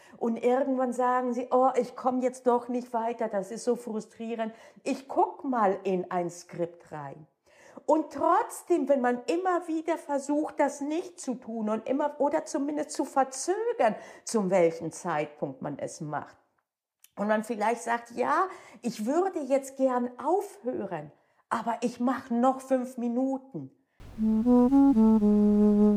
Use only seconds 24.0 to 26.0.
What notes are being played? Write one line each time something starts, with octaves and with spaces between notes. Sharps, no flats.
A3
B3
C#4
A3
G#3